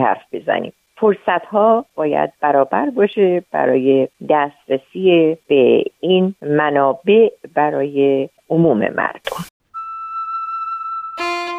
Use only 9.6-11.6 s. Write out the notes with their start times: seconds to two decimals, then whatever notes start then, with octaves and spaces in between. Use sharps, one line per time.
9.74 E6
11.18 F4